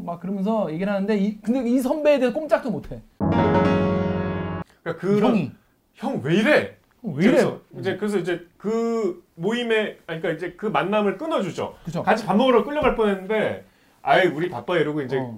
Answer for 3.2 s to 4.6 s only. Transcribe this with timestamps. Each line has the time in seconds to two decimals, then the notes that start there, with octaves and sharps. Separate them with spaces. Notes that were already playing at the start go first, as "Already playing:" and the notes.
3.21 G#1 F#2 E3
3.32 A#3
3.38 F#3
3.44 G#3
3.54 F#3
3.65 C#4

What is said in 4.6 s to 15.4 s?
그러니까 그런 형이. 형 왜 이래? 왜 이래요? 그래서 이제 그래서 이제 그 모임에 그러니까 이제 그 만남을 끊어주죠. 그죠. 같이 밥 먹으러 끌려갈 뻔했는데 아예 우리 바빠 이러고 이제 어.